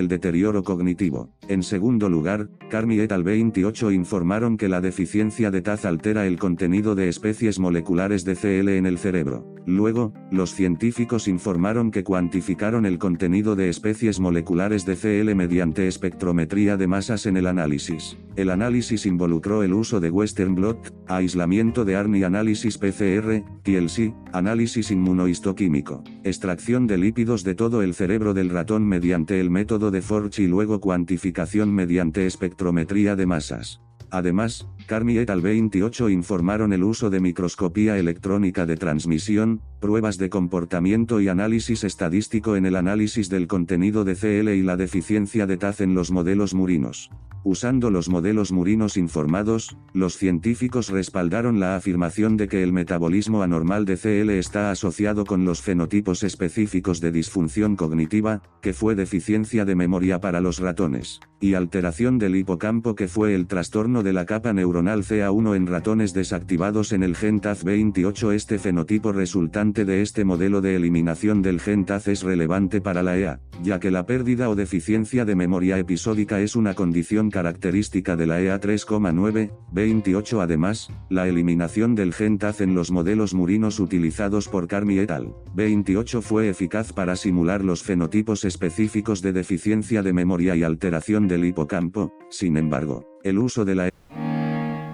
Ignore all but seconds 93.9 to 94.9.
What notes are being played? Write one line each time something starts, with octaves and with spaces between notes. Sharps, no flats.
D#3 A#3 C#4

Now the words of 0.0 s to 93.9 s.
el deterioro cognitivo. En segundo lugar, Carmi et al. 28 informaron que la deficiencia de TAZ altera el contenido de especies moleculares de CL en el cerebro. Luego, los científicos informaron que cuantificaron el contenido de especies moleculares de CL mediante espectrometría de masas en el análisis. El análisis involucró el uso de Western blot, aislamiento de ARNI análisis PCR, TLC, análisis inmunohistoquímico, extracción de lípidos de todo el cerebro del ratón mediante el método de Forge y luego cuantificación mediante espectrometría de masas. Además, Carmi et al. 28 informaron el uso de microscopía electrónica de transmisión, pruebas de comportamiento y análisis estadístico en el análisis del contenido de CL y la deficiencia de TAZ en los modelos murinos. Usando los modelos murinos informados, los científicos respaldaron la afirmación de que el metabolismo anormal de CL está asociado con los fenotipos específicos de disfunción cognitiva, que fue deficiencia de memoria para los ratones, y alteración del hipocampo que fue el trastorno de la capa neuronal neuronal CA1 en ratones desactivados en el gen TAZ28. Este fenotipo resultante de este modelo de eliminación del gen TAZ es relevante para la EA, ya que la pérdida o deficiencia de memoria episódica es una condición característica de la EA 3,9, 28 Además, la eliminación del gen TAZ en los modelos murinos utilizados por Carmi et al. 28 fue eficaz para simular los fenotipos específicos de deficiencia de memoria y alteración del hipocampo, sin embargo, el uso de la